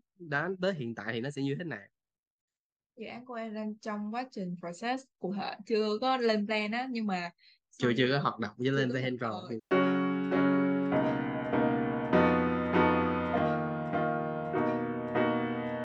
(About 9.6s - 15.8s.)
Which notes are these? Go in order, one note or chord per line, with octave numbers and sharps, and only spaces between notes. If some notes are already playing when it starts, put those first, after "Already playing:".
C#3 F#3 C#4 F#4
C#3 F#3 C#4 F#4
C#2 B2 A#3 D#4
C#2 B2 A#3 D#4
F2 F3 B3 D#4 F#4
F2 F3 B3 D#4 F#4
D#3 A#3 F4
D#3 A#3 F4
B2 A#3 D#4 F#4
B2 A#3 D#4 F#4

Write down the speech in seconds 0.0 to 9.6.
đó tới hiện tại thì nó sẽ như thế nào dự án của em đang trong quá trình process cụ thể chưa có lên plan á nhưng mà chưa chưa có hoạt động với lên plan rồi.